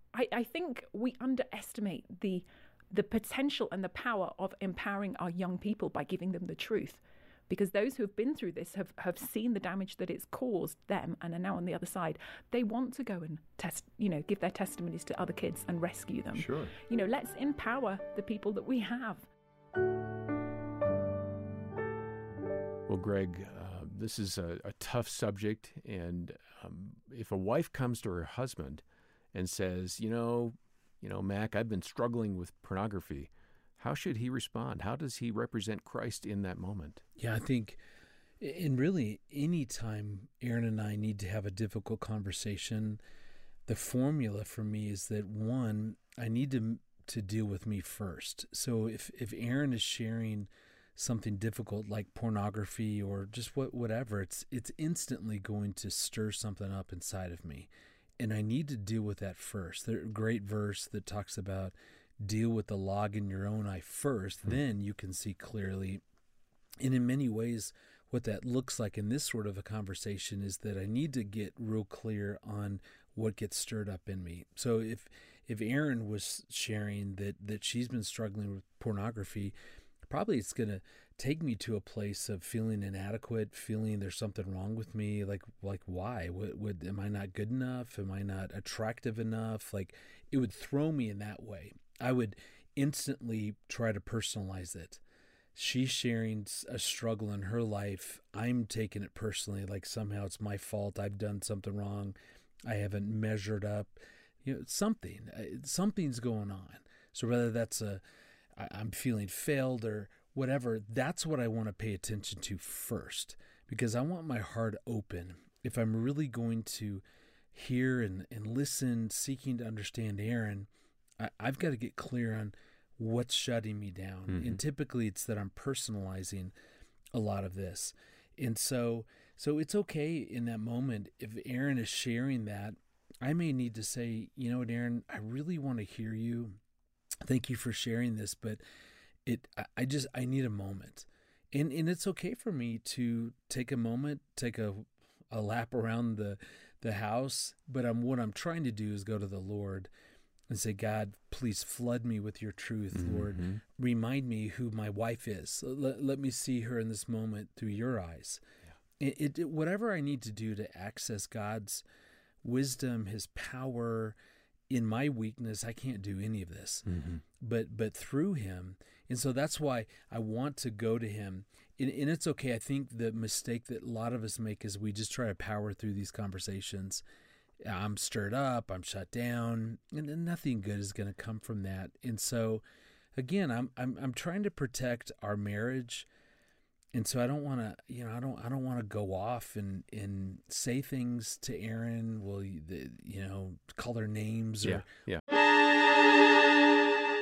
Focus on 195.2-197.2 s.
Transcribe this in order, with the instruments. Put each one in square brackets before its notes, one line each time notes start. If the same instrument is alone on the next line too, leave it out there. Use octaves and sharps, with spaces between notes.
[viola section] D4 G#4 A5 A#5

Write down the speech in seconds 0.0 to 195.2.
I, I think we underestimate the the potential and the power of empowering our young people by giving them the truth. Because those who have been through this have, have seen the damage that it's caused them and are now on the other side. They want to go and test, you know, give their testimonies to other kids and rescue them. Sure. You know, let's empower the people that we have. Well, Greg, uh, this is a, a tough subject. And um, if a wife comes to her husband and says, you know, you know, Mac, I've been struggling with pornography, how should he respond? How does he represent Christ in that moment? Yeah, I think, and really, any time Erin and I need to have a difficult conversation, the formula for me is that one, I need to to deal with me first. So if if Erin is sharing something difficult like pornography or just what whatever, it's it's instantly going to stir something up inside of me, and I need to deal with that first. There's a great verse that talks about deal with the log in your own eye first, hmm. then you can see clearly and in many ways, what that looks like in this sort of a conversation is that I need to get real clear on what gets stirred up in me. So if if Erin was sharing that that she's been struggling with pornography, probably it's going to take me to a place of feeling inadequate, feeling there's something wrong with me. Like like why? What would am I not good enough? Am I not attractive enough? Like it would throw me in that way. I would instantly try to personalize it she's sharing a struggle in her life. I'm taking it personally, like somehow it's my fault. I've done something wrong. I haven't measured up. You know, something, uh, something's going on. So whether that's a, I- I'm feeling failed or whatever, that's what I want to pay attention to first, because I want my heart open. If I'm really going to hear and, and listen, seeking to understand Erin, I, I've got to get clear on what's shutting me down. Mm-hmm. And typically it's that I'm personalizing a lot of this. And so so it's okay in that moment if Erin is sharing that, I may need to say, you know what, Erin, I really want to hear you. Thank you for sharing this, but it I- just I need a moment. And and it's okay for me to take a moment, take a a lap around the the house, but I'm what I'm trying to do is go to the Lord and say, God, please flood me with your truth, mm-hmm, Lord. Mm-hmm. Remind me who my wife is. Let, let me see her in this moment through your eyes. It, it, whatever I need to do to access God's wisdom, His power in my weakness, I can't do any of this. Mm-hmm. But but through Him, and so that's why I want to go to Him. And, and it's okay. I think the mistake that a lot of us make is we just try to power through these conversations. I'm stirred up, I'm shut down, and then nothing good is going to come from that. And so, again, I'm I'm I'm trying to protect our marriage, and so I don't want to, you know, I don't I don't want to go off and and say things to Erin. Will you, the, you know, call their names or Yeah, yeah.